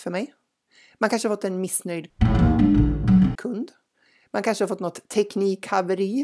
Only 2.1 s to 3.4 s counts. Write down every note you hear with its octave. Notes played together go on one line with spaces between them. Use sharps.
G#1 A2
A1 D#2
G#3 D4
A1 D3
F#3
D3 C4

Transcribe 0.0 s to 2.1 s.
för mig. Man kanske har fått en missnöjd